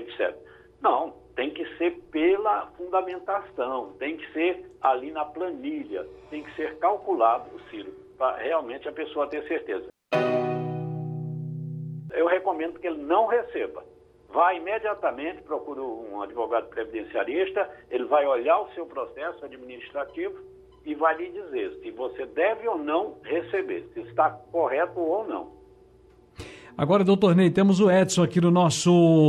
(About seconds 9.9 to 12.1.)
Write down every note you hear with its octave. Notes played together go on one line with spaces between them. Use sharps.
B2 D#3 F#4 G4 B4 D#5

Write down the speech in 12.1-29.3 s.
Eu recomendo que ele não receba. Vá imediatamente, procure um advogado previdenciarista, ele vai olhar o seu processo administrativo e vai lhe dizer se você deve ou não receber, se está correto ou não. Agora, doutor Ney, temos o Edson aqui no nosso